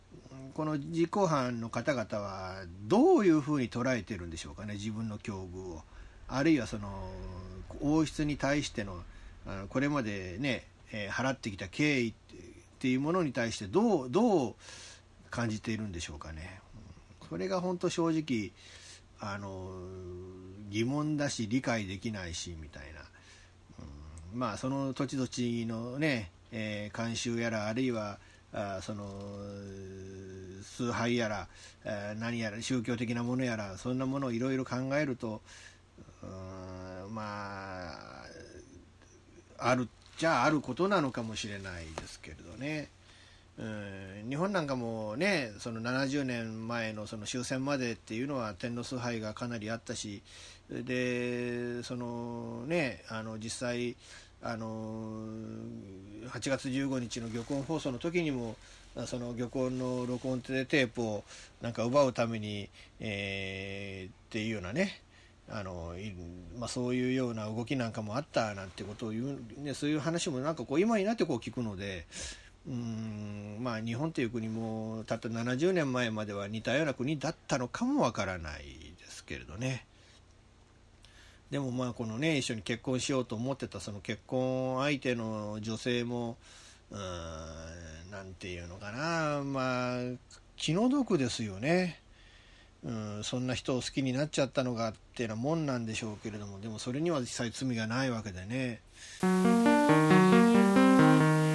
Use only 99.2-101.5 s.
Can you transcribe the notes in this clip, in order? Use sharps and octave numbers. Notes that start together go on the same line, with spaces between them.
F#3
A#3
D4
D#3
F#3
A#3
G3
C4
D#3
D#3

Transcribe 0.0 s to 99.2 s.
この実行犯の方々はどういうふうに捉えてるんでしょうかね、自分の境遇を。あるいはその王室に対してのあのこれまでね、えー、払ってきた敬意っていうものに対してどうどう感じているんでしょうかね。それが本当正直あの疑問だし理解できないしみたいな、うん、まあその土地土地のね、えー、慣習やらあるいはあその崇拝やら何やら宗教的なものやらそんなものをいろいろ考えるとうんまああるじゃあることなのかもしれないですけれどね。日本なんかもね、その70年前のその終戦までっていうのは天皇崇拝がかなりあったし、で、そのね、あの実際、あの 8月15日の玉音放送の時にも、その玉音の録音テープをなんか奪うために、えー、っていうようなね、あのまあ、そういうような動きなんかもあったなんてことを言う、ね、そういう話もなんかこう今になってこう聞くので、うんまあ、日本という国もたった70年前までは似たような国だったのかもわからない ですけれどね。でもまあこのね、一緒に結婚しようと思ってたその結婚相手の女性も、うん、なんていうのかな、まあ、気の毒ですよね。うん、そんな人を好きになっちゃったのがっていうようなもんなんでしょうけれども、でもそれには実際罪がないわけでね。